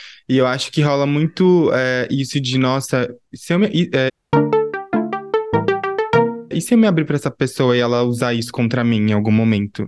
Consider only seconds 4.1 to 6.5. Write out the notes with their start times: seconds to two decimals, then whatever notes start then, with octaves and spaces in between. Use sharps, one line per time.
4.33 D3 A3 D4 A#4
4.53 A4
4.74 G4
4.93 D3 A3 E4 F4
5.13 G4
5.34 A4
5.53 A2 E3 G3 A#4
5.68 G4
5.83 G4
5.98 A4
6.13 C3 E3 A#3 A#4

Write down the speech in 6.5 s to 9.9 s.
e se eu me abrir para essa pessoa e ela usar isso contra mim em algum momento?